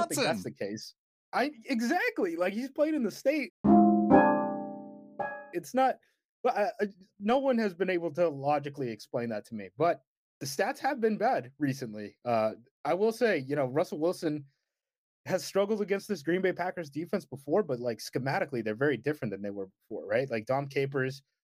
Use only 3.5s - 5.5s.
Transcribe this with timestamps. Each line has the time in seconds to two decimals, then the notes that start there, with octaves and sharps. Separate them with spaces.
3.64 G#3 C#4 E4 F4
4.10 C4 D4 G4 G#5
5.19 D5 G#5